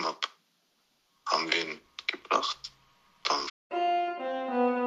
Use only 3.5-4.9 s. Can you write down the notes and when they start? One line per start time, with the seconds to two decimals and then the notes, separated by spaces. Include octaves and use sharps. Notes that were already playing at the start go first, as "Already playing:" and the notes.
3.71 F4
4.20 C4
4.51 B3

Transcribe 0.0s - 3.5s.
habe, haben wir ihn gebracht. Dann